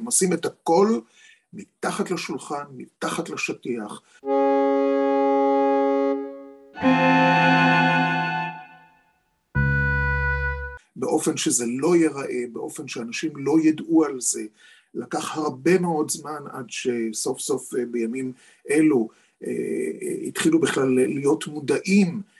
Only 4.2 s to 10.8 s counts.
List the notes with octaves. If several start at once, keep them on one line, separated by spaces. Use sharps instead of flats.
C#4 G#4
E3 C4 F4 F#5 G#5 A5
C#2 B4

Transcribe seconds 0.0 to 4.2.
הם עושים את הכל מתחת לשולחן, מתחת לשטיח,